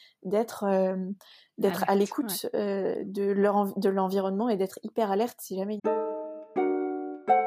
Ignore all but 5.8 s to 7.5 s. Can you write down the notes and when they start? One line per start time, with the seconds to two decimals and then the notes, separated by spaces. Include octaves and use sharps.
5.84 D#4 A4 D#5
6.56 D4 F#4 A#4 F#5
7.28 A4 C5 F#5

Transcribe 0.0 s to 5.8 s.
d'être euh, d'être à l'écoute euh, de leur de l'environnement et d'être hyper alerte si jamais il